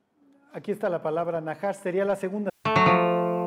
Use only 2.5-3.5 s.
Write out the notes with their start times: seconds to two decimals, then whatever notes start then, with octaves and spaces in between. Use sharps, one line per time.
2.65 A3
2.76 F#3
2.86 F3